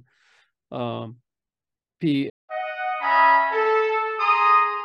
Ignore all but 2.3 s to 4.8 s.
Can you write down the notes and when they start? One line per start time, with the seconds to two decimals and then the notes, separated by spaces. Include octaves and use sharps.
2.50 D#5 F#5
3.01 C#4 D#5 E5 G#5 A#5 B5
3.52 A4
4.19 G#4 A#5 C6 D#6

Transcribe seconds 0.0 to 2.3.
um, be